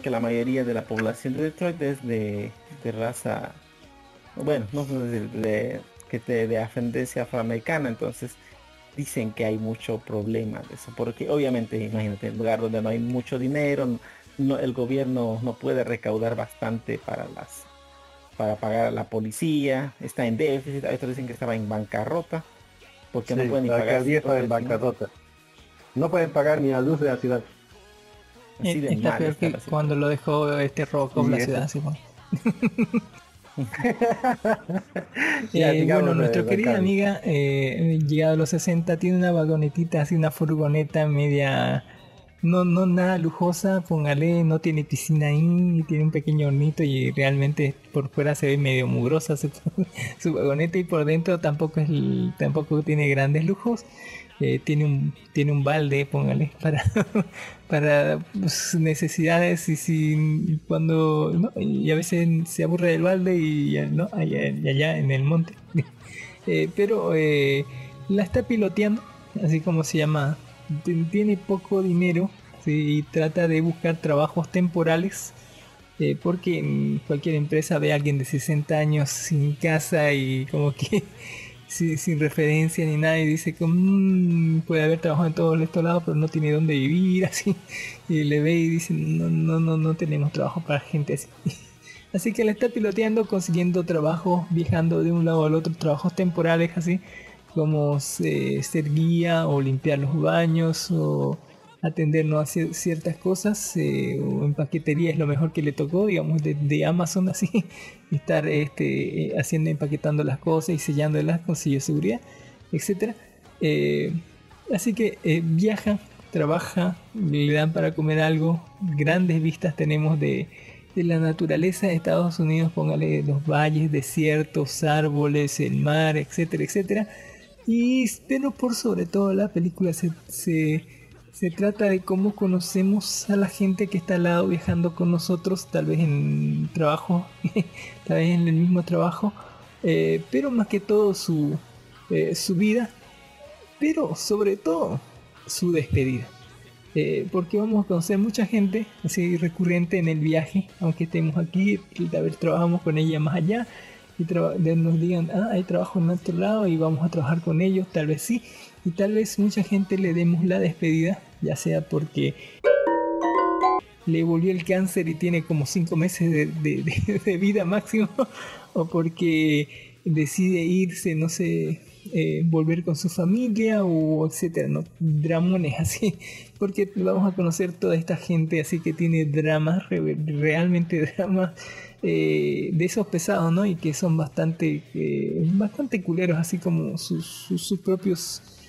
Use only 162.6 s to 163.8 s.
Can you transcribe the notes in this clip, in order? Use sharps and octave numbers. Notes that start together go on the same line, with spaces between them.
G#4 A#4 B4 C#5 D5
E4
E4 F5 C#6
F#4 C5
F#4 F#5 G#5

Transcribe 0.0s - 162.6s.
Que la mayoría de la población de Detroit es de, de raza, bueno, no sé, de, de- que te- de ascendencia afroamericana, entonces dicen que hay mucho problema de eso, porque obviamente, imagínate, en un lugar donde no hay mucho dinero, no, el gobierno no puede recaudar bastante para las para pagar a la policía, está en déficit, otros dicen que estaba en bancarrota, porque no pueden ni la pagar alcaldía sus está en bancarrota. No pueden pagar ni la luz de la ciudad. Así de Está mal peor está que la situación. cuando lo dejó este Robocop la ciudad. Ya, Eh, bueno, nuestra querida amiga, eh, llegado a los 60, tiene una vagonetita, así una furgoneta media, no, no nada lujosa, póngale, no tiene piscina ahí, tiene un pequeño hornito y realmente por fuera se ve medio mugrosa su, su vagoneta y por dentro tampoco es, tampoco tiene grandes lujos. Eh, tiene un tiene un balde póngale para para sus necesidades y si cuando y a veces se aburre del balde y no allá, allá en el monte. Eh, pero eh, la está piloteando así como se llama. Tiene poco dinero y trata de buscar trabajos temporales eh, porque cualquier empresa ve a alguien de 60 años sin casa y como que sin, referencia ni nada y dice que "Mm, puede haber trabajo en todos estos lados pero no tiene dónde vivir así y le ve y dice no no no no tenemos trabajo para gente así así que la está piloteando consiguiendo trabajos viajando de un lado al otro trabajos temporales así como eh, ser guía o limpiar los baños o atendernos a cier- ciertas cosas eh, o en es lo mejor que le tocó digamos de, Amazon así estar este eh, haciendo empaquetando las cosas y sellándolas con sello de seguridad etcétera Eh, así que eh, viaja trabaja le dan para comer algo grandes vistas tenemos de de la naturaleza de Estados Unidos, póngale los valles, desiertos, árboles, el mar, etcétera, etcétera. Y pero por sobre todo la película se, se trata de cómo conocemos a la gente que está al lado viajando con nosotros, tal vez en trabajo, tal vez en el mismo trabajo, eh, pero más que todo su, eh, su vida, pero sobre todo su despedida. Eh, porque vamos a conocer mucha gente así recurrente en el viaje, aunque estemos aquí, y a ver, trabajamos con ella más allá y nos digan, ah, hay trabajo en otro lado y vamos a trabajar con ellos, tal vez sí, y tal vez mucha gente le demos la despedida, ya sea porque